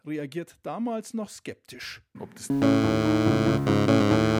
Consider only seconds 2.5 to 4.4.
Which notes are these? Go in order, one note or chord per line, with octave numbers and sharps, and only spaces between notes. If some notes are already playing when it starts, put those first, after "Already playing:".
Already playing: C#3
A2 C#4
D#2
D#4
C#2
C#2
C#2 G#2
A2 C#4
G#2
D#2 A2